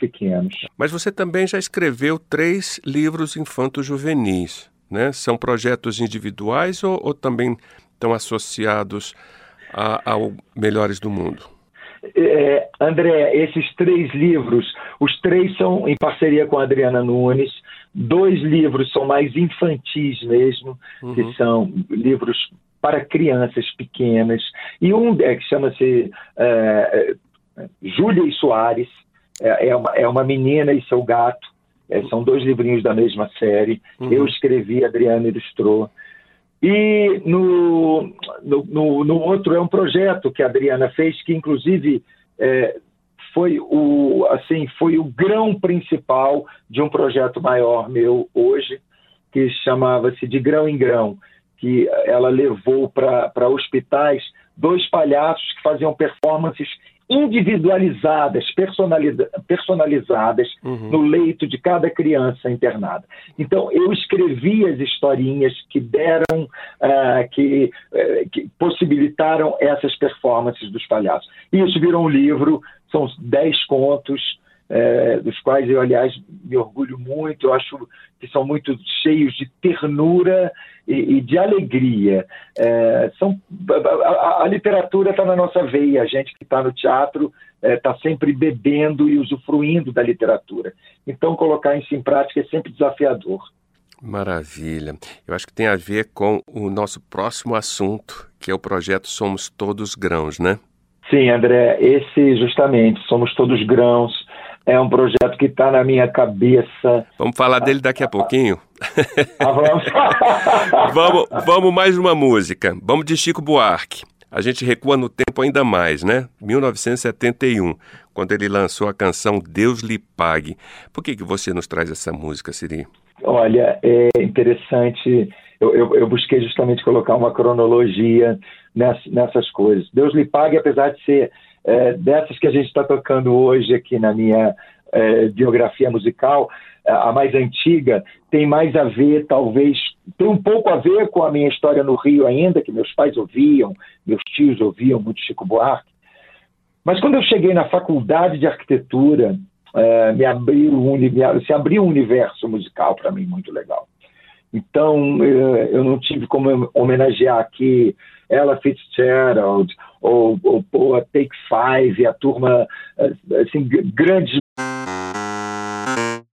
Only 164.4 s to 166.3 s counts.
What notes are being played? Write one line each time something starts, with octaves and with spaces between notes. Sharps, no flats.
C3
F#2
G#2
C3
A#2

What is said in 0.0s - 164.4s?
pequenos. Mas você também já escreveu três livros infanto-juvenis, né? São projetos individuais ou, ou também estão associados a, ao Melhores do Mundo? É, André, esses três livros, os três são em parceria com a Adriana Nunes. Dois livros são mais infantis mesmo, uhum. que são livros para crianças pequenas. E um é, que chama-se é, Júlia e Soares, é, é, uma, é uma menina e seu gato. É, são dois livrinhos da mesma série. Uhum. Eu escrevi, a Adriana ilustrou. E no, no, no, outro é um projeto que a Adriana fez, que inclusive é, foi, o, assim, foi o grão principal de um projeto maior meu hoje, que chamava-se De Grão em Grão, que ela levou para hospitais dois palhaços que faziam performances individualizadas, personalizadas uhum. no leito de cada criança internada. Então, eu escrevi as historinhas que deram, uh, que, uh, que, possibilitaram essas performances dos palhaços. E isso virou um livro, são dez contos, é, dos quais eu, aliás, me orgulho muito, eu acho que são muito cheios de ternura e, e de alegria. É, são, a, a literatura está na nossa veia, a gente que está no teatro está é, sempre bebendo e usufruindo da literatura. Então, colocar isso em prática é sempre desafiador. Maravilha. Eu acho que tem a ver com o nosso próximo assunto, que é o projeto Somos Todos Grãos, né? Sim, André, esse justamente, Somos Todos Grãos, é um projeto que está na minha cabeça. Vamos falar dele daqui a pouquinho? Ah, vamos. vamos, vamos mais uma música. Vamos de Chico Buarque. A gente recua no tempo ainda mais, né? 1971, quando ele lançou a canção Deus lhe pague. Por que, que você nos traz essa música, Siri? Olha, é interessante. Eu, eu, eu busquei justamente colocar uma cronologia nessas, nessas coisas. Deus lhe pague, apesar de ser é, dessas que a gente está tocando hoje aqui na minha é, biografia musical, a mais antiga, tem mais a ver, talvez, tem um pouco a ver com a minha história no Rio ainda, que meus pais ouviam, meus tios ouviam muito Chico Buarque. Mas quando eu cheguei na faculdade de arquitetura, é, me abriu um, se abriu um universo musical para mim muito legal. Então, é, eu não tive como homenagear aqui Ella Fitzgerald ou, ou, ou a Take Five, a turma, assim, grandes